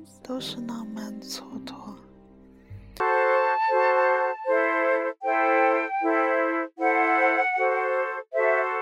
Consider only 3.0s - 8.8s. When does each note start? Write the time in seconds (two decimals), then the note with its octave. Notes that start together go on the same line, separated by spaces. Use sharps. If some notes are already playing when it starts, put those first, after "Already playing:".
Already playing: F#4 A4 C5 A5
3.68 F#4 A4 C5
4.46 E4 A4 C5
5.23 E4 A4 C5 G5
6.00 E4 A4 C5
6.78 E4 A4 C5 F#5
7.56 F#4 A4 C5
8.33 F#4 A4 C5 E5